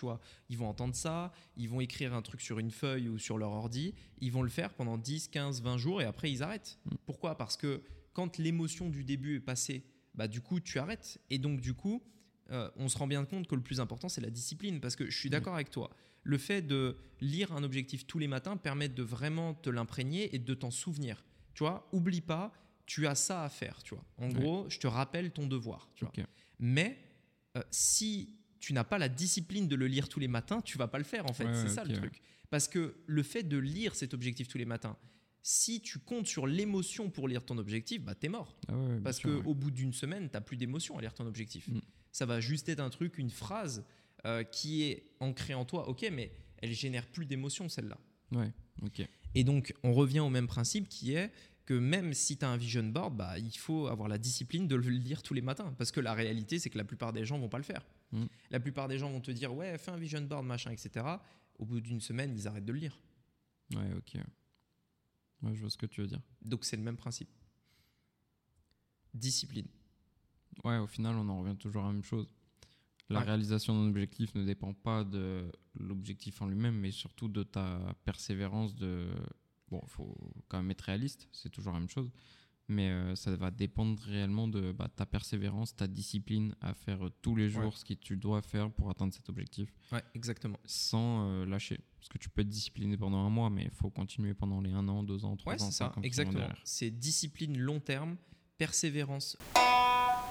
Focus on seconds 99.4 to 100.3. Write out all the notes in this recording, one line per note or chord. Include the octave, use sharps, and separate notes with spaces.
B3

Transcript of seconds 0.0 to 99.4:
vois? Ils vont entendre ça, ils vont écrire un truc sur une feuille ou sur leur ordi, ils vont le faire pendant 10, 15, 20 jours et après ils arrêtent. Mm. Pourquoi? Parce que quand l'émotion du début est passée, bah du coup tu arrêtes. Et donc du coup, euh, on se rend bien compte que le plus important c'est la discipline. Parce que je suis d'accord avec toi. Le fait de lire un objectif tous les matins permet de vraiment te l'imprégner et de t'en souvenir. Tu vois, oublie pas, tu as ça à faire. Tu vois. En Ouais. gros, je te rappelle ton devoir. Tu vois. Mais euh, si tu n'as pas la discipline de le lire tous les matins, tu vas pas le faire en fait. Ouais, c'est ça le truc. Parce que le fait de lire cet objectif tous les matins, si tu comptes sur l'émotion pour lire ton objectif, bah t'es mort. Ah ouais, Parce qu'au ouais. bout d'une semaine, t'as plus d'émotion à lire ton objectif. Mm. Ça va juste être un truc, une phrase euh, qui est ancrée en toi. Ok, mais elle génère plus d'émotion celle-là. Ouais, ok. Et donc, on revient au même principe qui est que même si tu as un vision board, bah, il faut avoir la discipline de le lire tous les matins. Parce que la réalité, c'est que la plupart des gens vont pas le faire. Mm. La plupart des gens vont te dire, ouais, fais un vision board, machin, etc. Au bout d'une semaine, ils arrêtent de le lire. Ouais, ok. Ouais, je vois ce que tu veux dire. Donc, c'est le même principe. Discipline. Ouais, au final, on en revient toujours à la même chose. La Ouais. réalisation d'un objectif ne dépend pas de l'objectif en lui-même, mais surtout de ta persévérance. De bon, il faut quand même être réaliste, c'est toujours la même chose, mais euh, ça va dépendre réellement de bah, ta persévérance, ta discipline à faire euh, tous les jours Ouais. ce que tu dois faire pour atteindre cet objectif, Ouais, exactement. sans euh, lâcher. Parce que tu peux être discipliné pendant un mois, mais il faut continuer pendant les un an, deux ans, trois Ouais, ans, c'est ça, exactement. C'est discipline long terme, persévérance